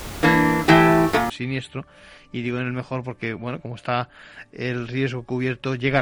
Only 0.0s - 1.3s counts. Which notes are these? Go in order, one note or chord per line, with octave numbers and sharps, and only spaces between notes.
E3 A#3 D4
E3 A3 E4 G4
A#2 A3